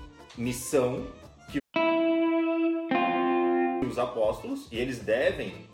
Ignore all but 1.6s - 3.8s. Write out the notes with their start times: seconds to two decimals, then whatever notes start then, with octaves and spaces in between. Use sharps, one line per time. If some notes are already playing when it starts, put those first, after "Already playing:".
1.76 E4
2.91 C4 F4